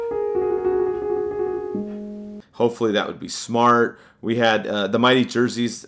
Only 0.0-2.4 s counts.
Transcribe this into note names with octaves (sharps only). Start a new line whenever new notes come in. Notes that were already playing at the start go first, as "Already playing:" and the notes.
Already playing: A#4
G#4
F#4
G#4
F#4
G#4
F#4
G#4
F#4
G#4
F#4
G#4
F#4
G#4
F#4
G#4
F#4
G#4
F#4
G#3